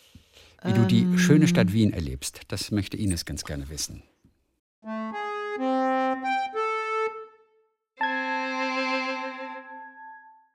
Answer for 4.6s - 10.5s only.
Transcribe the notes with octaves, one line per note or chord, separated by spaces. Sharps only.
A3
G#4
C4
G5
A4
C4 A5 G#6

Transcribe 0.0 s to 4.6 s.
wie du die schöne Stadt Wien erlebst. Das möchte Ines ganz gerne wissen.